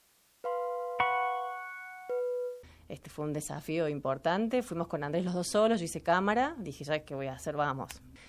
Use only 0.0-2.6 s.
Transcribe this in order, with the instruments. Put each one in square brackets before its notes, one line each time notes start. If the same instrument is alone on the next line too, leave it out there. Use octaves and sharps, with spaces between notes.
[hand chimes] B4 F5 C6
[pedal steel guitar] F#5 B5 C#6
[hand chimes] B4